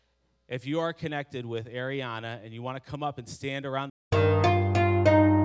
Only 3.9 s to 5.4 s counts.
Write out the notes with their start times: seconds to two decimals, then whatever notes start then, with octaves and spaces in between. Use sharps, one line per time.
4.12 G2 D#3
4.44 F4
4.75 F4
5.06 D#4